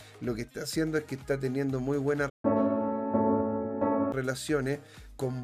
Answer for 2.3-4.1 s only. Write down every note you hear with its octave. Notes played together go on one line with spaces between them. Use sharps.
A3 C#4 A4
A3 C#4 A4
A3 C#4 A4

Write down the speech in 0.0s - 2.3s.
lo que está haciendo es que está teniendo muy buenas